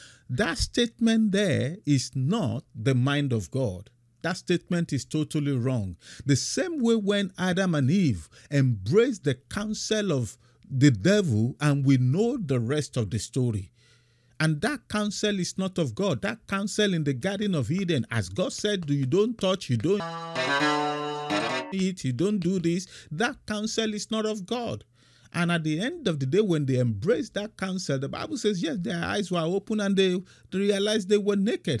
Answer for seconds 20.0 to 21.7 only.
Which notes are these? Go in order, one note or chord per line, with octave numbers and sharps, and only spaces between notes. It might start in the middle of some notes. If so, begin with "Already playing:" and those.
Already playing: E3
B2
C#3
D3
G2
A2
B2